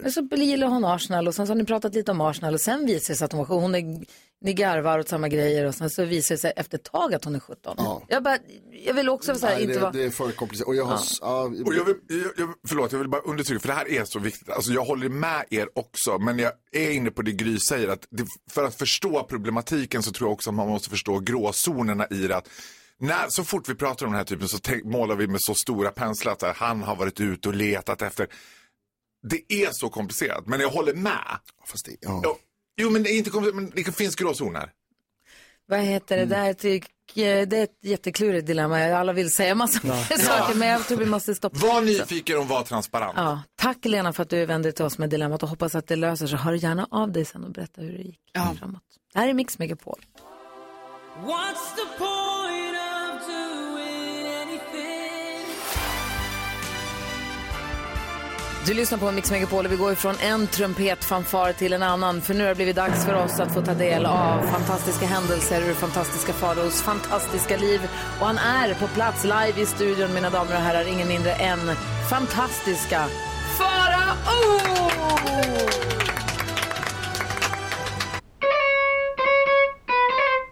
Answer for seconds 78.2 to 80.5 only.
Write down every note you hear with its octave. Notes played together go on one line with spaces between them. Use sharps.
C#5
D5
C#5
C5
C#5
C#5
B4
C5
C#5
C5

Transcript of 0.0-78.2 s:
Men så gillar hon Arsenal och sen så har ni pratat lite om Arsenal och sen visar det sig att hon, hon är, ni garvar åt samma grejer och sen så visar det sig efter ett tag att hon är 17. Jag, bara, jag vill också så här, Nej, inte det, vara... det är för komplicerat. Och jag har, Ja. ja. Och jag vill, jag, jag, förlåt, jag vill bara understryka, för det här är så viktigt. Alltså jag håller med er också, men jag är inne på det Gry säger. Att det, för att förstå problematiken så tror jag också att man måste förstå gråzonerna i det. Att när, så fort vi pratar om den här typen så tänk, målar vi med så stora penslar att här, han har varit ute och letat efter. Det är så komplicerat, men jag håller med. Fast det, ja. Jo, men det, är inte komplicerat, men det finns gråzoner. Vad heter det? Det, här tycker- det är ett jätteklurigt dilemma. Alla vill säga massa saker, men jag tror vi måste stoppa. Var nyfiken och var transparent. Ja, tack Lena för att du vände dig till oss med dilemmat och hoppas att det löser sig. Hör gärna av dig sen och berätta hur det gick framåt. Det här är Mix Megapol. What's the point Du lyssnar på Mix Megapol och vi går ifrån en trumpetfanfar till en annan. För nu har det blivit dags för oss att få ta del av fantastiska händelser ur fantastiska Faraos fantastiska liv. Och han är på plats live i studion, mina damer och herrar, ingen mindre än fantastiska Farao!